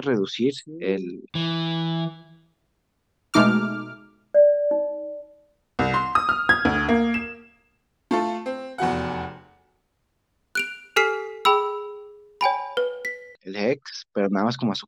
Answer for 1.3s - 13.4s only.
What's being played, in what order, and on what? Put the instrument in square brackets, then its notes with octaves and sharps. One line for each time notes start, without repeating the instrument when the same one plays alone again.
[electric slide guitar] E3
[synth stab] B2 G#3 A3 D#4 D6 F6
[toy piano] D5
D#4
[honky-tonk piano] C2
C6
D#6
F6
G#6
D2
A#3
E7
A3 F4 A4
C4
F1 E2 F#4 F#5
[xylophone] F#6 D7 F7
G4 A4 G#5 F6 B6 C7
G#4 G5 B5 E6
C#5 G5 G#5 B5
B4
B6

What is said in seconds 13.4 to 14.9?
el Hex, pero nada más como a su